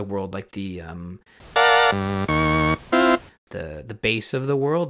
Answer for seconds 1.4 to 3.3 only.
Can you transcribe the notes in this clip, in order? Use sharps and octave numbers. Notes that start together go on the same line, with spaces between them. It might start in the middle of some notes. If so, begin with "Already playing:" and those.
A#4 D5 F5 F#5 A5
G2
D#2 C#6
C4 E4 F4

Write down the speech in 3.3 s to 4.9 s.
the the base of the world